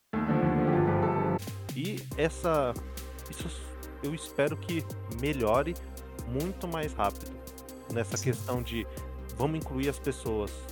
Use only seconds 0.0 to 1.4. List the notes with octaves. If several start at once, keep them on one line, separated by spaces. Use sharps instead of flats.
D#2 A3
D3 F3
D#2
D3 F3
G4
G1 F4
G2 F3 G4
G1 A4
F3 A4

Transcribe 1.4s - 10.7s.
E essa. Isso eu espero que melhore muito mais rápido nessa questão de vamos incluir as pessoas.